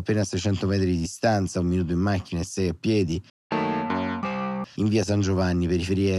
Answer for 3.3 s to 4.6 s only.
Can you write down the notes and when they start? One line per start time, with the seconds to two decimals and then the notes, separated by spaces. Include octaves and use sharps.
3.52 D#3 F#3 A3 A#3 C#5 A5
3.90 F#2
4.23 G3 C5 D6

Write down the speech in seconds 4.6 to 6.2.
in via San Giovanni, periferia